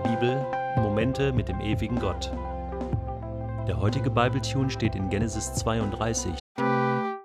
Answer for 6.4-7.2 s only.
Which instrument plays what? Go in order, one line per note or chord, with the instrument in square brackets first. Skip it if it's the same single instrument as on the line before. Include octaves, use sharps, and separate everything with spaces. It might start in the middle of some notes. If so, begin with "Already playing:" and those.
[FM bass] C3 [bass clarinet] A3 [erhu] G4 [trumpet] B4